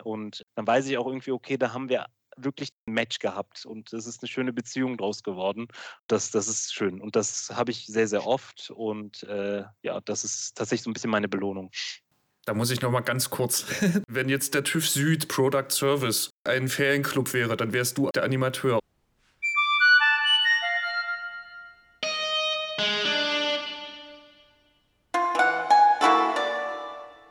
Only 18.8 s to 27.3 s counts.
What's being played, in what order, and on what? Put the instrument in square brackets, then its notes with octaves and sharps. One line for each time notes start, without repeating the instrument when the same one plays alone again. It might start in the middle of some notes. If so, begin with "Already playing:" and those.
[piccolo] D7
D6
F#6
A5
F#7
A#6
F5
F6
[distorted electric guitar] D#5
G#3
D4
[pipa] F4
E3 F#5
G#5
A#3 E4 F#4 A4
D5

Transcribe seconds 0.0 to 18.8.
Und dann weiß ich auch irgendwie, okay, da haben wir wirklich ein Match gehabt und es ist eine schöne Beziehung draus geworden. Das, das ist schön und das habe ich sehr, sehr oft und äh, ja, das ist tatsächlich so ein bisschen meine Belohnung. Da muss ich noch mal ganz kurz, wenn jetzt der TÜV Süd Product Service ein Ferienclub wäre, dann wärst du der Animateur,